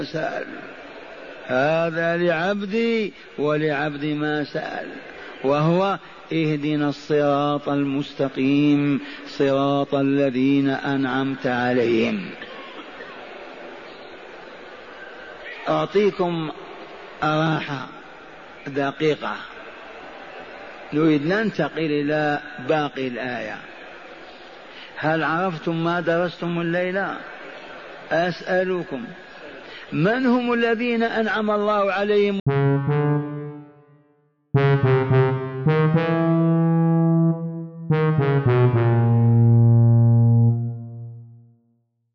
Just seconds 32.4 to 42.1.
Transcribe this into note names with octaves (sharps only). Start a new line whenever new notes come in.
C#3
D3
C#3
C3
C3
D#3
E3
D#3
C#3
B2
A#2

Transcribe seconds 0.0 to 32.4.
سأل. هذا لعبدي ولعبدي ما سأل. وهو اهدنا الصراط المستقيم صراط الذين أنعمت عليهم. أعطيكم راحة دقيقة. نريد ننتقل إلى باقي الآية. هل عرفتم ما درستم الليلة أسألكم. من هم الذين أنعم الله عليهم